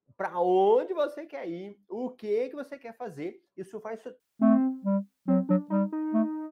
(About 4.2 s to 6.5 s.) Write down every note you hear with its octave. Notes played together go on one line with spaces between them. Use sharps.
A3 C4
G3
F#3 C4
F#3 D4
G3 D#4
D#4
A3